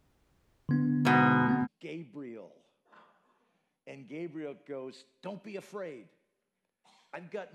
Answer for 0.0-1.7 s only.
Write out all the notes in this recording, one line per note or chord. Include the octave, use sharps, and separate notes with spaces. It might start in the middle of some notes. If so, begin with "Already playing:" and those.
D3 B3 D4
G#2 B2
A3 B3 C4